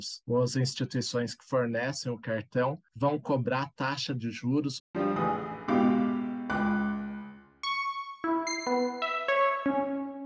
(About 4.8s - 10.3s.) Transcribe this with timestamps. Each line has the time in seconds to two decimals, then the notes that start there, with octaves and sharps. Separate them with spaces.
4.95 F3 G3 D4 F4
5.16 A1 E3 G#4 D#6
5.68 G#2 B2 E4 G4 F5 D6
6.50 C#2 D6 F#6
7.63 C#6
8.24 E4
8.47 C7
8.67 B3
9.02 E5
9.28 C#5
9.66 C#4